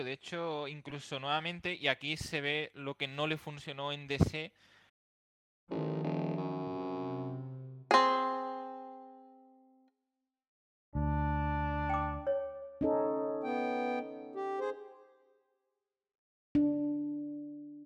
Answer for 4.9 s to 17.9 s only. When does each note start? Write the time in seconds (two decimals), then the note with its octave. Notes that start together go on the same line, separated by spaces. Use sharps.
5.70 A1 D#3 F3
6.04 E1
6.37 F#2
6.71 C3
7.91 C4 G#4
10.95 D2 D4
11.90 G5 D6
12.27 C#5
12.81 C#4 D#4 A4
13.44 B3 G5
14.35 G4
14.60 G#4 C5
16.55 D4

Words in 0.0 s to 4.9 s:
De hecho, incluso nuevamente, y aquí se ve lo que no le funcionó en DC,